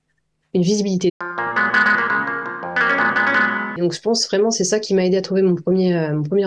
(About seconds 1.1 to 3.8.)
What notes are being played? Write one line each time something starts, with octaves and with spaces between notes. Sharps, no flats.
F3
A#2 A#3
F#3 G#3 B3
F#3 G#3 B3
G#3 B3
A#2
A#3
C#3 G#3
F3 A#3
F3
F2
B3
F#3 A#3
C#4
A#2 G#3 B3
A#2 G#3 B3
C#4
F#3 G#3 B3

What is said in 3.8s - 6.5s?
Donc je pense vraiment c'est ça qui m'a aidé à trouver mon premier, mon premier